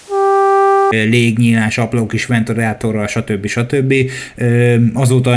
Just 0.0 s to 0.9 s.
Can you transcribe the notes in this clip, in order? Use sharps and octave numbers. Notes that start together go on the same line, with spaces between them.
G4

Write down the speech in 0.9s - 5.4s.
légnyílás, apró kis ventilátorral, stb. stb. Azóta